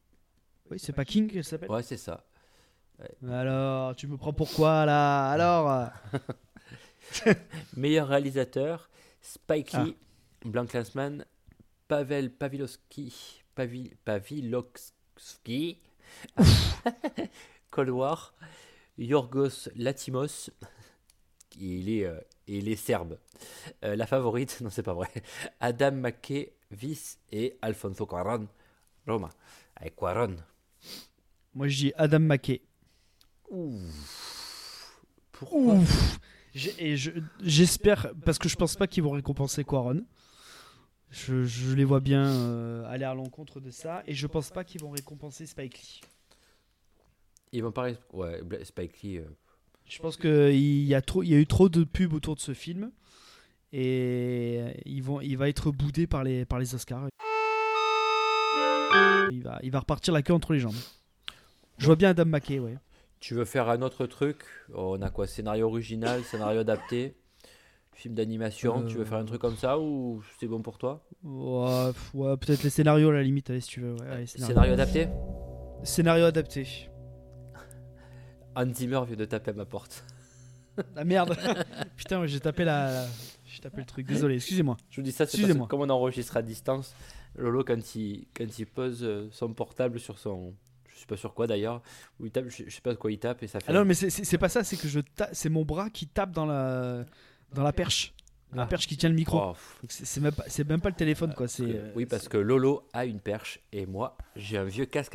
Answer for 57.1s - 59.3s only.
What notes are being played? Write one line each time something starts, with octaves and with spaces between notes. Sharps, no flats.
A4
D#6
D4 C5
G3 F#4 F#5 D6 G6 G#6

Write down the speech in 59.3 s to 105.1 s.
Il va, il va repartir la queue entre les jambes. Je vois bien Adam McKay, ouais. Tu veux faire un autre truc? On a quoi? Scénario original, scénario adapté, film d'animation Tu veux faire un truc comme ça ou c'est bon pour toi? Ouais, peut-être les scénarios à la limite, allez, si tu veux. ouais, allez, scénario. Scénario adapté? Scénario adapté. Hans Zimmer vient de taper à ma porte. Ah merde Putain, j'ai tapé la, la- j'ai tapé le truc. Désolé, excusez-moi. Je vous dis ça, c'est parce que comme on enregistre à distance, Lolo, quand il, quand il pose euh, son portable sur son. Je sais pas sur quoi d'ailleurs, où il tape, je, sais pas de quoi il tape et ça fait. Ah non, mais c'est- pas ça, c'est que je c'est mon bras qui tape dans la dans la perche. La Ah. perche qui tient le micro. Oh, C'est même, pas- c'est même pas le téléphone, quoi. C'est, euh, oui, parce que Lolo a une perche et moi, j'ai un vieux casque